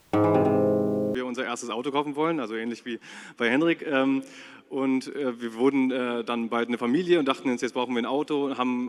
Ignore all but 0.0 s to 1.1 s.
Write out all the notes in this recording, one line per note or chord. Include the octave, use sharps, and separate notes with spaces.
G#2
E3
C3
C3